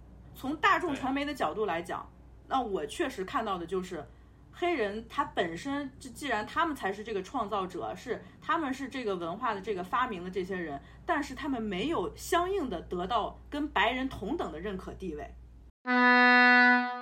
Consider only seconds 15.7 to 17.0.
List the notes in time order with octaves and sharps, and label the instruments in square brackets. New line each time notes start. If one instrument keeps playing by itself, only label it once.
[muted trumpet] B3